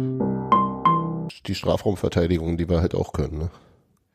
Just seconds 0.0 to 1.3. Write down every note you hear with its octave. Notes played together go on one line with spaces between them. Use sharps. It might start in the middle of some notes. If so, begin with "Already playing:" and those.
Already playing: C3
C2
C2 C6
E3 C6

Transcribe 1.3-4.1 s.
die Strafraumverteidigung, die wir halt auch können, ne?